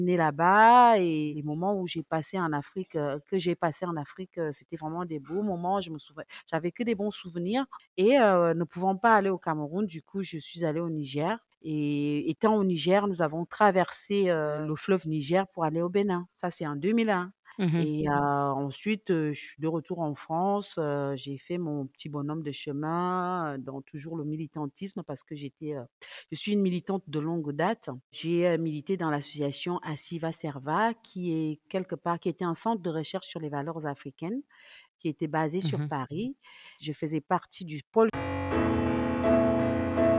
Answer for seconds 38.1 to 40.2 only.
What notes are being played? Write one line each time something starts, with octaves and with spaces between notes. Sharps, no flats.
F#1
E2 B2 A3 E4
F#1
E2 B2 A3 E4
F#1
B2 A3 E4